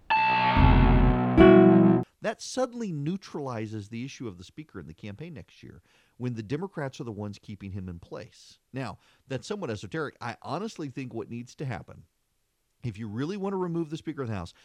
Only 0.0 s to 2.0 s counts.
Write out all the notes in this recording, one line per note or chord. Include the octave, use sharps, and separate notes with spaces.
B1 A5
F1 D2
F3 G3 E4 F#4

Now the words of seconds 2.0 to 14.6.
That suddenly neutralizes the issue of the speaker in the campaign next year when the Democrats are the ones keeping him in place. Now, that's somewhat esoteric. I honestly think what needs to happen if you really want to remove the Speaker of the House.